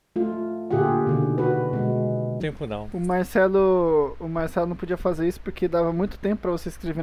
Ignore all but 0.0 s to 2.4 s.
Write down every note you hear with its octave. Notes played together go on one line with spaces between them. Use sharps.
A3 F4
A#2 D3 F4 G4 G#4 F#5
B2 D3 D#3
F#4 B4
B2 G#3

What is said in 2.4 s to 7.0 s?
tempo, não. O Marcelo, o Marcelo não podia fazer isso porque dava muito tempo pra você escrever